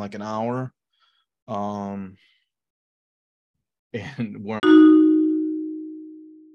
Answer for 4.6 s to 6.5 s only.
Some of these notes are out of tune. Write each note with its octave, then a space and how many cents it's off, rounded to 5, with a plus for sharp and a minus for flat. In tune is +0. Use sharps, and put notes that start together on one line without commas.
D#4 +5 F#4 +0